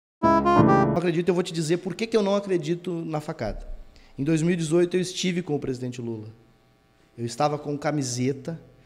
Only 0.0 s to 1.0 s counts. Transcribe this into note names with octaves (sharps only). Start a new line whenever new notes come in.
C#2 E4
F4
C#3 E3 A3 D4
G4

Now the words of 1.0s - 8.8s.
acredito, eu vou te dizer por que, que eu não acredito na facada. Em 2018 eu estive com o presidente Lula. Eu estava com camiseta,